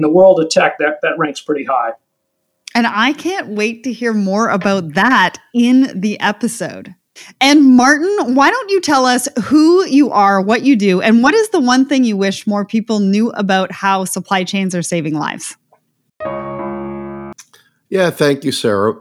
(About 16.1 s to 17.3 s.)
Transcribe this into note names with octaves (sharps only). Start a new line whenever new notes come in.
D#5
C#2 C#5
C#2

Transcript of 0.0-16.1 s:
the world of tech, that that ranks pretty high. And I can't wait to hear more about that in the episode. And Martin, why don't you tell us who you are, what you do, and what is the one thing you wish more people knew about how supply chains are saving lives?